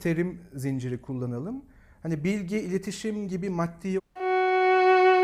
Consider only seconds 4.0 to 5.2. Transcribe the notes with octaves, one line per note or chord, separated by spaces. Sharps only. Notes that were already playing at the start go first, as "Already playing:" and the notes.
F#4